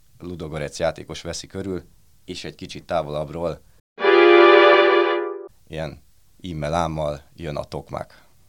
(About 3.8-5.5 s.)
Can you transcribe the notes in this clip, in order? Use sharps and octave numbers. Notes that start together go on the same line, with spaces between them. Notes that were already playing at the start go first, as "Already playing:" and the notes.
F4 G4 G#4 B4 D5